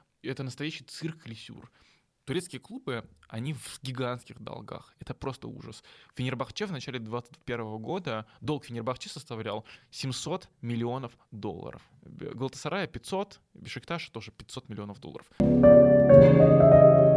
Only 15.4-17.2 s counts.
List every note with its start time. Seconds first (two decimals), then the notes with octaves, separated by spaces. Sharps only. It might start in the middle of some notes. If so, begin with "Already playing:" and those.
Already playing: C#2 C#3 F3 G#3 B3 D5
15.63 D5
16.09 D#2 C#3 E3 C#5
16.40 D#5
16.60 E5
16.72 D#5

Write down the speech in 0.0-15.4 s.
это настоящий цирк или сюр. Турецкие клубы, они в гигантских долгах. Это просто ужас. Фенербахче в начале 2021 года, долг Фенербахче составлял 700 миллионов долларов. Галтасарая 500, Бешикташ тоже 500 миллионов долларов.